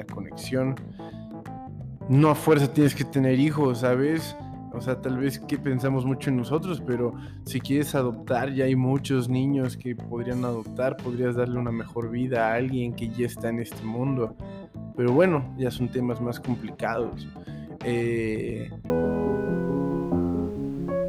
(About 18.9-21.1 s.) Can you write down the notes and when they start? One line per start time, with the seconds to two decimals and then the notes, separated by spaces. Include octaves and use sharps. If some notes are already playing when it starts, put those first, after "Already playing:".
Already playing: E2 B4
19.04 G#3
19.26 C3
19.47 F3
19.69 C#3
19.90 F3
20.12 F2
20.34 G#3
20.55 C#3
20.77 F3
20.88 C#5